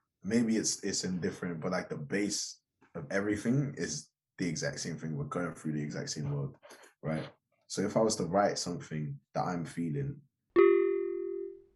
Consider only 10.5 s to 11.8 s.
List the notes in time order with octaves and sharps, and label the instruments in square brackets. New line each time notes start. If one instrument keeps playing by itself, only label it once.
[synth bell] F4 G4